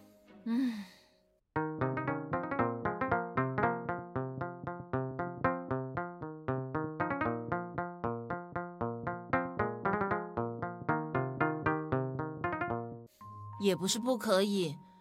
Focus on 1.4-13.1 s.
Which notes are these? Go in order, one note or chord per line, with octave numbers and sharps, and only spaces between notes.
D#3 D#4
C3 D#4
D#4
D#3 C#4
F3 C4
D#4
C#4
A#2 C4
F3 G#3
C4
F3 A#3
C3 C4
G#3
F3 A#3
F3
C3
F3
F3
C3
F3
F3 C4
C3
F3
D#3
C3
D#3
F3 D#4
C#4
A#2 D#4
F3
F3
A#2
F3
F3
A#2
F3
F3 C4
A#2 G#3
F3 G3
G#3
G3
F3 G#3
A#2
F3
D#3 A#3
C3 F4
D#3 F4
D#3 G4
C3
D#3
F3 F4
D#4
F4
A#2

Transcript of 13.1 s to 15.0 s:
也不是不可以，